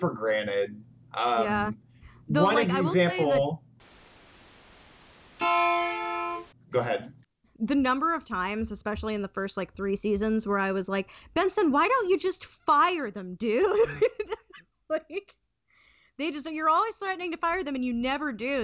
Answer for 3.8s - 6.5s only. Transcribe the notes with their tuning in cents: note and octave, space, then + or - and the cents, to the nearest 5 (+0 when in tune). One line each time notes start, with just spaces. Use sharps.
F4 -20 A4 -10